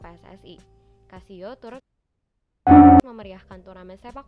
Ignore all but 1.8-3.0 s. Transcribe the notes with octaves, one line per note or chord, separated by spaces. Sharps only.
F2 A3 C#4 D4 F#5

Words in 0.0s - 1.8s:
PSSI. Casio turut